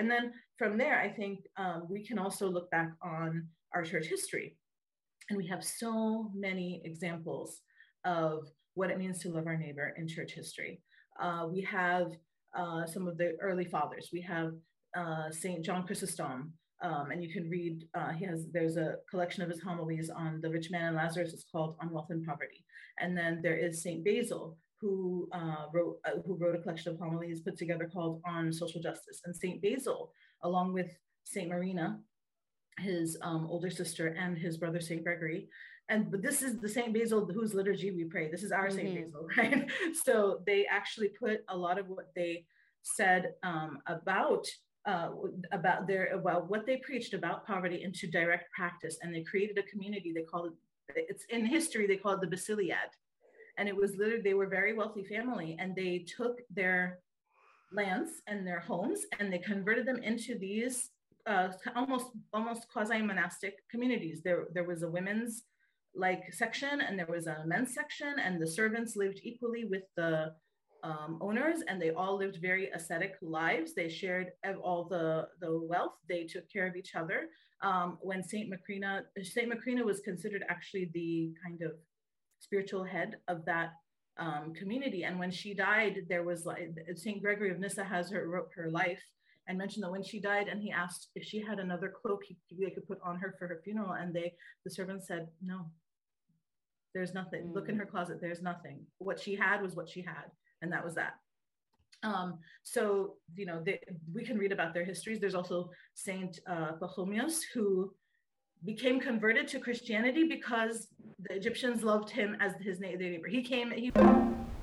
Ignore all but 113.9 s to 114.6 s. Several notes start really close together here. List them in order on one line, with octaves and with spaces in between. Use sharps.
G#3 C5 F4 A#3 C4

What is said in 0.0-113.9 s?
And then from there, I think um, we can also look back on our church history, and we have so many examples of what it means to love our neighbor in church history. Uh, we have uh, some of the early fathers. We have uh, Saint John Chrysostom, um, and you can read. Uh, he has there's a collection of his homilies on the rich man and Lazarus. It's called On Wealth and Poverty. And then there is Saint Basil, who uh, wrote uh, who wrote a collection of homilies put together called On Social Justice. And Saint Basil, along with Saint Macrina, his um, older sister and his brother Saint Gregory. And but this is the Saint Basil whose liturgy we pray. This is our mm-hmm. Saint Basil, right? So they actually put a lot of what they said um, about uh, about their about what they preached about poverty into direct practice, and they created a community. They called it. It's in history. They call it the Basiliad, and it was literally they were very wealthy family, and they took their lands and their homes and they converted them into these uh, almost almost quasi monastic communities. There there was a women's like section and there was a men's section, and the servants lived equally with the um, owners, and they all lived very ascetic lives. They shared all the the wealth. They took care of each other. Um, when Saint Macrina Saint Macrina was considered actually the kind of spiritual head of that um, community. And when she died, there was like Saint Gregory of Nyssa has her wrote her life and mentioned that when she died, and he asked if she had another cloak he, they could put on her for her funeral, and they the servant said no. There's nothing. Mm. Look in her closet. There's nothing. What she had was what she had, and that was that. Um, so you know they, we can read about their histories. There's also Saint uh, Pachomius who became converted to Christianity because the Egyptians loved him as his neighbor. He came, he